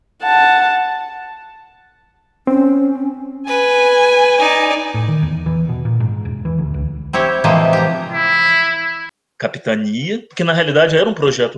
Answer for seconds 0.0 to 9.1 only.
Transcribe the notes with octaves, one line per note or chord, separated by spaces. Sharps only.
F#5 A5
C4 C#4
B4 G#5
D#4 D5
A2
D#3
E2
E3
B2
A#2
G#2
E1
E3
D2
C#2
C4 E4 G4 C#5
A2 C3 E3 F3 G#3 A#3
G4 A#5
E4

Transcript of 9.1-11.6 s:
capitania, porque na realidade era um projeto